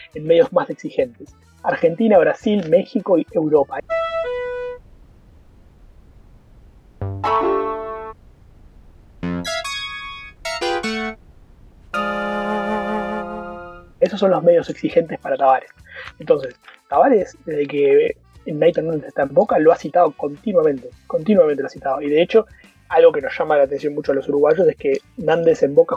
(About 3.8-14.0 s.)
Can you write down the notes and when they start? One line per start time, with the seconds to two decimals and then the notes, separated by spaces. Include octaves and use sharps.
3.90 E5
4.24 B4
7.02 G2
7.24 A3 G#5 A#5 B5 C#6 E6
7.41 D4 F4 G4
9.23 F2
9.45 E5 F5 G#6 B6
9.64 C#6 D#6 G#6
10.45 E5 F5 A#5 C#7
10.61 F4 G4 G#4 B4 G5
10.83 A3 F#5 C#6
11.94 F3 G#3 D5 D#6 F6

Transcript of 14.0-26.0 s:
Esos son los medios exigentes para Tavares. Entonces, Tavares, desde que Nathan está en Boca, lo ha citado continuamente. Continuamente lo ha citado. Y de hecho, algo que nos llama la atención mucho a los uruguayos es que Nández en Boca